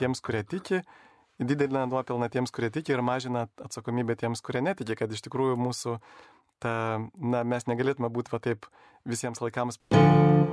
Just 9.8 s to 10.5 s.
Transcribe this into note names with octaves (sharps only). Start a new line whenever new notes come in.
D2 D3 F3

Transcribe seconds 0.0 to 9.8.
tiems, kurie tiki, didelina nuopelną tiems, kurie tiki ir mažina atsakomybę tiems, kurie netiki, kad iš tikrųjų mūsų ta, na, mes negalėtume būti va taip visiems laikams